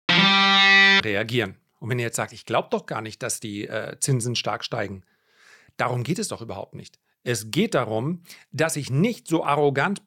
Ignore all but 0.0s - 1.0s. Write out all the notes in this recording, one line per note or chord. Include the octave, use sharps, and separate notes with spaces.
F3
G3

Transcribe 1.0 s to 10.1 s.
reagieren? Und wenn ihr jetzt sagt, ich glaube doch gar nicht, dass die äh, Zinsen stark steigen, darum geht es doch überhaupt nicht. Es geht darum, dass ich nicht so arrogant